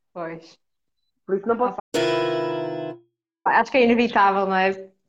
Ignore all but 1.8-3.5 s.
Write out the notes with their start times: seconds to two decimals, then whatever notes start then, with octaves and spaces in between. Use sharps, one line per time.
1.94 C3 D#3 E4 F4 A#4 B4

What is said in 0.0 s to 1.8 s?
Pois. Por isso não posso.